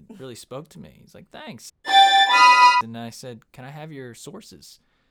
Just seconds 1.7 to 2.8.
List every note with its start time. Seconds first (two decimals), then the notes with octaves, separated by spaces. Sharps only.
1.87 G5 A6
2.30 B5 D#6 F6